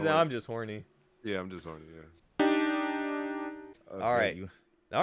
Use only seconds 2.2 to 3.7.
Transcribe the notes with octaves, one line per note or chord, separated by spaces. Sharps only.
D4 D#4 G4